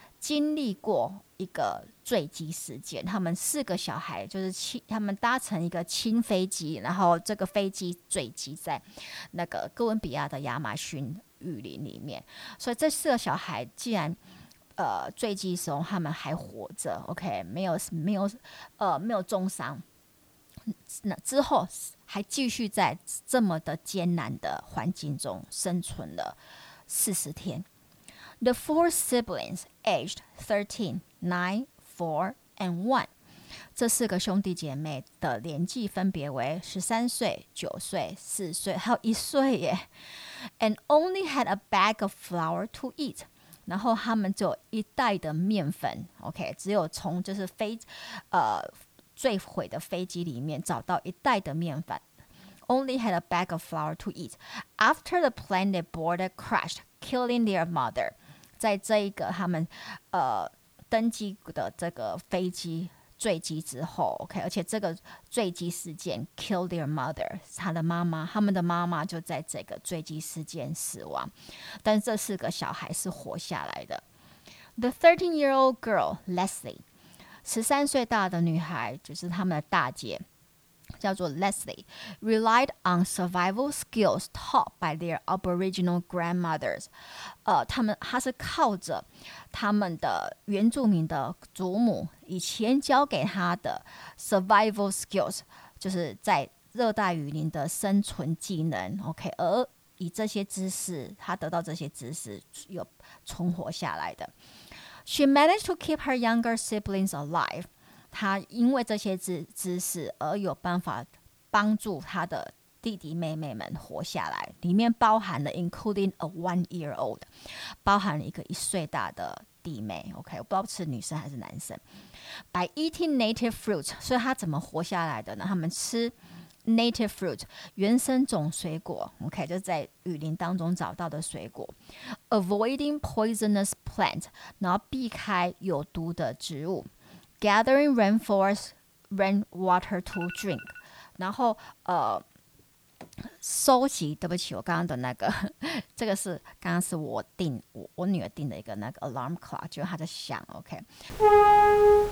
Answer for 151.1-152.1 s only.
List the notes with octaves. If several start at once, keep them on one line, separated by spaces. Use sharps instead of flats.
G#4